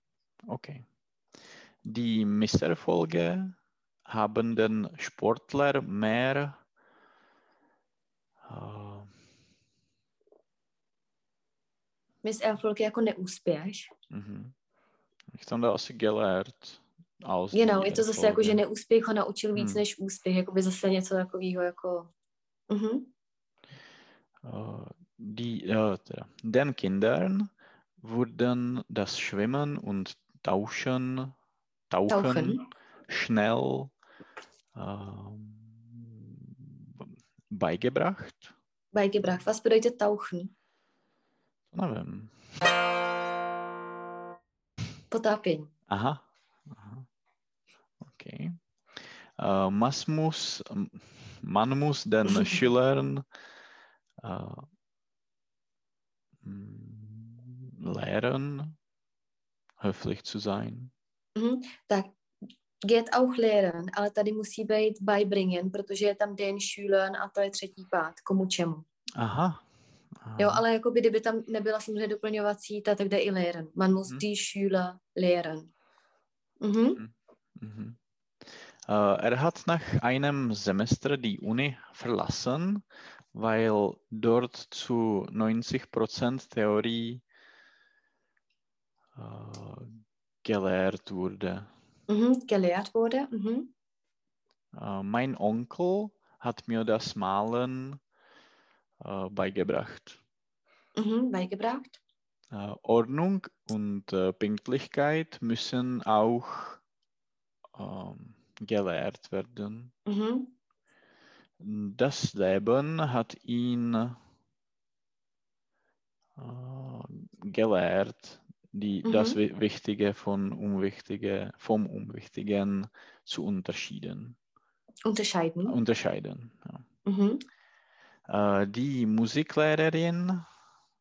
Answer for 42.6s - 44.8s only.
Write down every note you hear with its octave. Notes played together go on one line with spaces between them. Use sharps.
F3 A#3 D#5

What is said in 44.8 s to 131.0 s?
Potápění. Aha. Aha. Okay. Äh, man, muss, man muss den Schülern äh, mm, lehren, höflich zu sein. Mhm. Tak, get auch lehren, ale tady musí být beibringen, protože je tam den Schülern a to je třetí pád. Komu čemu. Aha. Aha. Jo, ale jako by, kdyby tam nebyla samozřejmě doplňovací, ta, tak jde i lehren. Man muss Mhm. die Schüler lehren. Mhm. Mhm. Äh, er hat nach einem Semester die Uni verlassen, weil dort zu 90% Theorie äh, gelehrt wurde. Mhm. Gelehrt wurde. Mhm. Äh, mein Onkel hat mir das Malen äh, beigebracht. Mhm. Beigebracht. Äh, Ordnung und Pünktlichkeit müssen auch ähm, gelehrt werden. Mhm. Das Leben hat ihn gelehrt, die, das Mhm. Wi- Wichtige von Unwichtige, vom Unwichtigen zu unterschieden. Unterscheiden. unterscheiden. Ja. Mhm. Äh, die Musiklehrerin